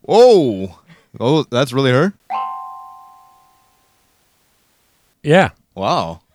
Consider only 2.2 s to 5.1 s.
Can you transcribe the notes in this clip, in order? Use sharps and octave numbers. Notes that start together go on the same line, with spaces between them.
F#5 G5 A5 C6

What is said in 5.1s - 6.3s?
Yeah. Wow.